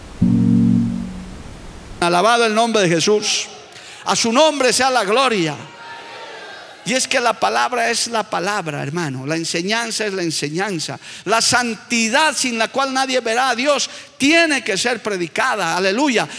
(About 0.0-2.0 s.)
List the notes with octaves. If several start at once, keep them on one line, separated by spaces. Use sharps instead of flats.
A#2 F#3 A#3 C#4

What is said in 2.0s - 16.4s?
Alabado el nombre de Jesús. A su nombre sea la gloria. Y es que la palabra es la palabra, hermano. La enseñanza es la enseñanza. La santidad sin la cual nadie verá a Dios tiene que ser predicada. Aleluya.